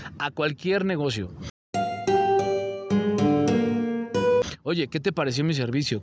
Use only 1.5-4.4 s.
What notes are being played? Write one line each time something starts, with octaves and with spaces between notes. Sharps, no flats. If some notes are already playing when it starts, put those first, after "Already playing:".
F5
G4
D5
G#3
D3
A#3
B4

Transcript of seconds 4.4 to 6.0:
Oye, ¿qué te pareció mi servicio?